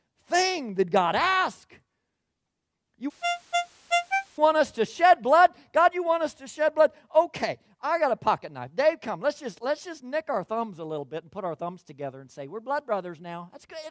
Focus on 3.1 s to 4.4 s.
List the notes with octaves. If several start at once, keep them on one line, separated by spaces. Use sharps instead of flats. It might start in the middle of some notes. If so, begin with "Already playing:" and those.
F5
F5
F5
G5